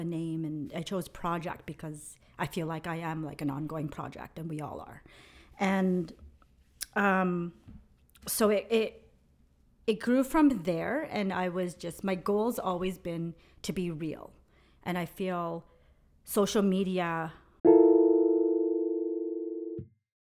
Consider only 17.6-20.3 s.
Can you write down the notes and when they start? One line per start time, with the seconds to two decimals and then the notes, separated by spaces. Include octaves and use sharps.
17.65 E4 F4 A4 A#4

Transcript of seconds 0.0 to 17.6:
a name and I chose project because I feel like I am like an ongoing project and we all are. And um, so it, it it grew from there and I was just my goal's always been to be real. And I feel social media